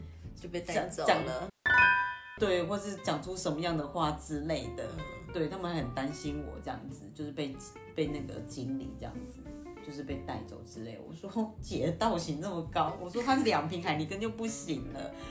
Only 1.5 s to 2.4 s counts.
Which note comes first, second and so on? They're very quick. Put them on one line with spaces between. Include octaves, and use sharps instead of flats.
A6 F#6 B5 D#7 G6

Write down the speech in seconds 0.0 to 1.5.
就被带走了。